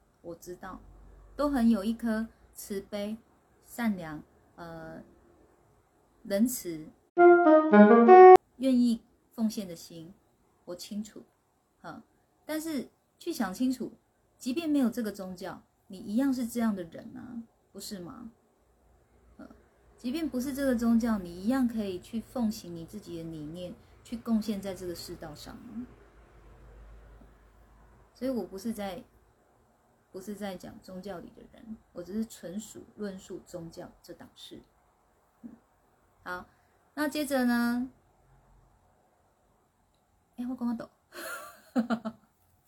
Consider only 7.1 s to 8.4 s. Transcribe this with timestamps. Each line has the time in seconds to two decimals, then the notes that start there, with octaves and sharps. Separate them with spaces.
7.18 F4
7.46 D#4
7.72 G#3
7.90 A#3
8.08 F#4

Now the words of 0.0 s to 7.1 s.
我知道，都很有一颗慈悲、善良、呃仁慈、